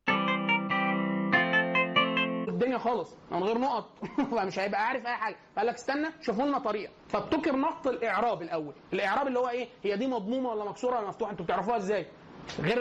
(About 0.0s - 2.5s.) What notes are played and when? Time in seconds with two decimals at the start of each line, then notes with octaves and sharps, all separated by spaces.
0.08 E3 G3 C4 A4
0.28 C5
0.49 A#4
0.70 E3 G3 C4 G4
1.33 F3 A3 C4 F4
1.53 A4
1.75 C5
1.96 F3 A3 C4 D5
2.17 C5